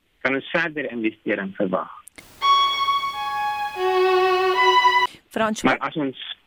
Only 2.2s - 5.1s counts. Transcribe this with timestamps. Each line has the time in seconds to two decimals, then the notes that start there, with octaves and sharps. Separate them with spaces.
2.42 C#6
3.15 G#5
3.77 F#4
4.56 B5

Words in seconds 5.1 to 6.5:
Frans, maar as ons